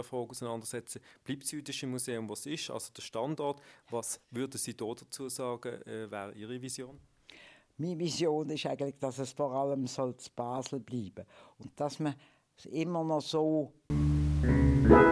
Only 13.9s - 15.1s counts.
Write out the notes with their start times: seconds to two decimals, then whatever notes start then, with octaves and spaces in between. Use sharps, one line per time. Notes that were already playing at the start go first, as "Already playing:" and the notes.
Already playing: D2 D3
14.43 B2
14.48 C#2 C#3
14.85 A2
14.90 B2 E4 G#4 B4 E5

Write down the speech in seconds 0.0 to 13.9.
Frage auseinandersetzen, bleibt das Jüdische Museum, was ist, also der Standort. Was würden Sie da dazu sagen, äh, wäre Ihre Vision? Meine Vision ist eigentlich, dass es vor allem soll zu Basel bleiben und dass man es immer noch so,